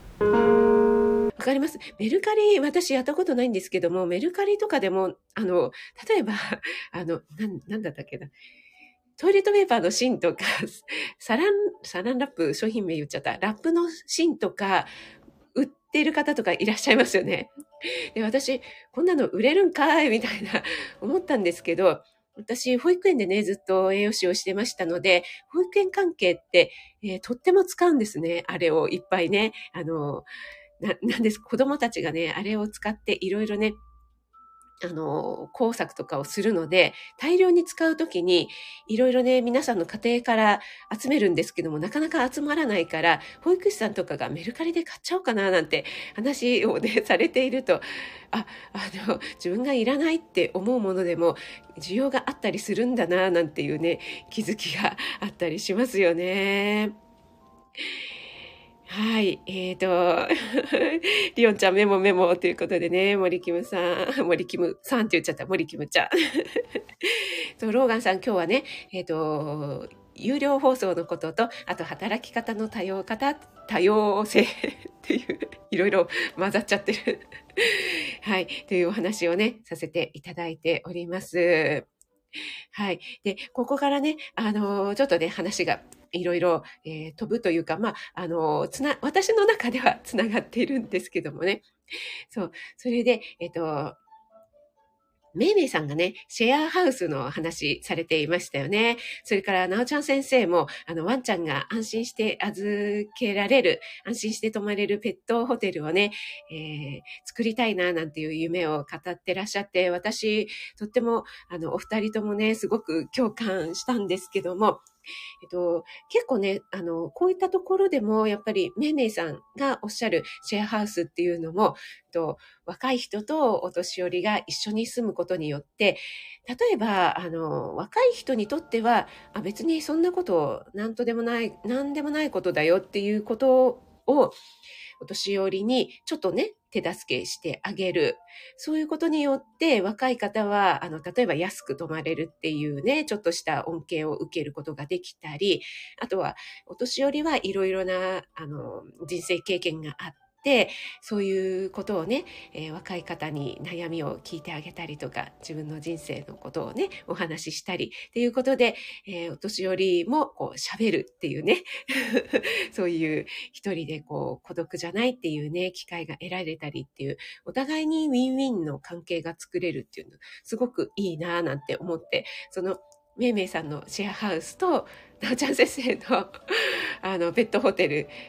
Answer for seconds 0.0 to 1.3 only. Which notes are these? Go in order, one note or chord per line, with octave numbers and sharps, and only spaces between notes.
G#3
A#3
G#3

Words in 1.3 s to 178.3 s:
わかります。メルカリ、私やったことないんですけども、メルカリとかでも、あの、例えば、あの、な、なんだったっけな。トイレットペーパーの芯とか、サラン、サランラップ、商品名言っちゃった。ラップの芯とか、売ってる方とかいらっしゃいますよね。で、私、こんなの売れるんかい？みたいな思ったんですけど、私、保育園でね、ずっと栄養士をしてましたので、保育園関係って、えー、とっても使うんですね。あれをいっぱいね。あの、な、 なんです。子供たちがね、あれを使っていろいろね、あの、工作とかをするので、大量に使うときに、いろいろね、皆さんの家庭から集めるんですけども、なかなか集まらないから、保育士さんとかがメルカリで買っちゃおうかな、なんて話をね、されていると、あ、あの、自分がいらないって思うものでも、需要があったりするんだな、なんていうね、気づきがあったりしますよね。はい。えっ、ー、と、リオンちゃんメモメモということでね、森キムさん、 森キムさんって言っちゃった、森キムちゃん。とローガンさん今日はね、えっ、ー、と、有料放送のことと、あと働き方の多様方、多様性っていう、いろいろ混ざっちゃってる。はい。というお話をね、させていただいております。はい。で、ここからね、あの、ちょっとね、話がいろいろ、えー、飛ぶというか、まあ、あの、つな、私の中では つながっているんですけどもね。そう。それで、えっ、と、めいめいさんがね、シェアハウスの話されていましたよね。それから、なおちゃん先生も、あの、ワンちゃんが安心して預けられる、安心して泊まれるペットホテルをね、えー、作りたいな、なんていう夢を語ってらっしゃって、私、とっても、あの、お二人ともね、すごく共感したんですけども、えっと、結構ね、あの、こういったところでも、やっぱり、メイメイさんがおっしゃるシェアハウスっていうのも、と若い人とお年寄りが一緒に住むことによって、例えば、あの、若い人にとっては、あ別にそんなこと、なんとでもない、なんでもないことだよっていうことを、お年寄りにちょっとね、手助けしてあげる。そういうことによって若い方は、あの、例えば安く泊まれるっていうね、ちょっとした恩恵を受けることができたり、あとは、お年寄りはいろいろな、あの、人生経験があって、そういうことをね、えー、若い方に悩みを聞いてあげたりとか、自分の人生のことをね、お話ししたり、っていうことで、えー、お年寄りもこう喋るっていうね、そういう一人でこう孤独じゃないっていうね、機会が得られたりっていう、お互いにウィンウィンの関係が作れるっていうの、すごくいいなぁなんて思って、そのめいめいさんのシェアハウスと、なおちゃん先生の、あの、ペットホテル、